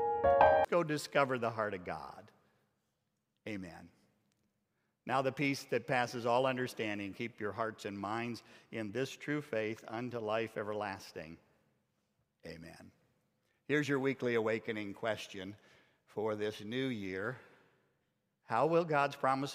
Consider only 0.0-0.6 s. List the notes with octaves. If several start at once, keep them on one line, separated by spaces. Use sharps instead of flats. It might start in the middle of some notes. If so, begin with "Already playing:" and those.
Already playing: A#4 G#5
C#5 F5
D#5 G5